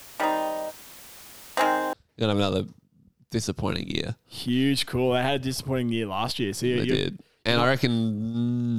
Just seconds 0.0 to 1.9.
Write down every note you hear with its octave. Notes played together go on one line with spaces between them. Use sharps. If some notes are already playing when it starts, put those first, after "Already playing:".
D#3 G3 C4 D#4
D#3 G#3 C4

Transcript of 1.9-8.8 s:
are going to have another disappointing year. Huge call. They had a disappointing year last year. So you, They did. And I reckon,